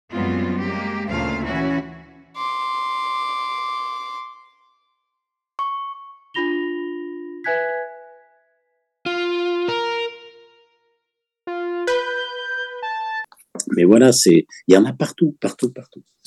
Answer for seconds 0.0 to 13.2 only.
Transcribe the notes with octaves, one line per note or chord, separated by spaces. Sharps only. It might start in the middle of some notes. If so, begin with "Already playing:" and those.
F#2 G3 G#3 B3 C4 F4
G#3 A#3 G4
D2 A#2 C#3 A3 F4 F5
E3 C#4 E4 F#4
C6 D6
C#6
D4 F4 B5 A#6 F7 G7
B4 E5 G#5 F#6 G#6 B6
F4
A#4
F4
B4 G6
A5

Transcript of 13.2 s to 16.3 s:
mais voilà, c'est, il y en a partout, partout, partout.